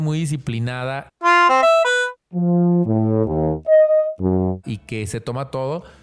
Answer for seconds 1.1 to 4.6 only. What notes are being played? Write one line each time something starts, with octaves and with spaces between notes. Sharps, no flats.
F4
C4
E5
B4
F3
A2
D#2
D#5
F#2